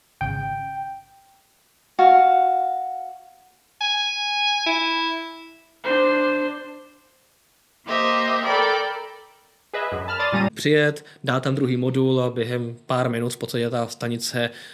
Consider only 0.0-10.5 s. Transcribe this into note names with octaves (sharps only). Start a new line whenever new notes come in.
G#1 C#3 G5
F#4 F5
G#5
E4
D4 C5
A#3 G4 C5 D#5 E5
A4 A#4 D5 G5 B5
G#4 B4 D#5 E5
F#2
A5 B5 F6
D5 A5 C6 D#6 A6
A#2 G3 C#4 A#5 D#7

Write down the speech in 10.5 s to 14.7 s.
přijet, dát tam druhý modul a během pár minut v podstatě ta stanice